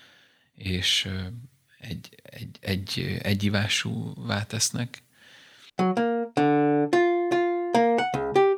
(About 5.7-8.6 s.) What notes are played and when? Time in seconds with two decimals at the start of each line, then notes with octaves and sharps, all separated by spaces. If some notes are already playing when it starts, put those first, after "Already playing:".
5.79 F#3
5.97 A#3
6.37 D3
6.93 F4
7.32 F4
7.74 A#3
7.98 F#5
8.14 C#2
8.36 G4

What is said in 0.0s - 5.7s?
és egy, egy, egy, egyivásúvá tesznek,